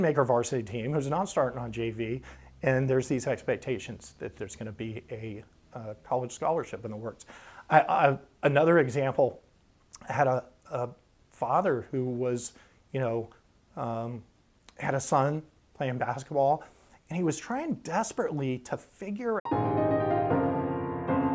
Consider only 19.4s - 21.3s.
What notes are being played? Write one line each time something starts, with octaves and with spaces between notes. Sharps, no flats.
A#5
A#1 G#2 D#3 G#4 G#5
G4 G5
D#4 D#5
D#4 D#5
G4 G5
F4 F5
G1 F2 C#3 F3 A#4
G1 F2 C#3 C5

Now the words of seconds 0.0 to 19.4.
make her varsity team, who's not starting on JV, and there's these expectations that there's going to be a, a college scholarship in the works. I, I, another example I had a, a, father who was, you know, um, had a son playing basketball, and he was trying desperately to figure